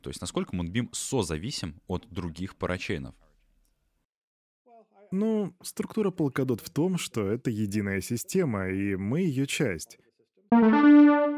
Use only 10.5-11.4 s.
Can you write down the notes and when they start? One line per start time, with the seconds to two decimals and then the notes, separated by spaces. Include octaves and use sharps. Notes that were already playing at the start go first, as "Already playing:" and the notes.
10.52 A#3
10.62 A3
10.73 D4
10.83 D4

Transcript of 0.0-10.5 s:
То есть насколько Moonbeam созависим от других парачейнов? Ну, структура Polkadot в том, что это единая система, и мы ее часть.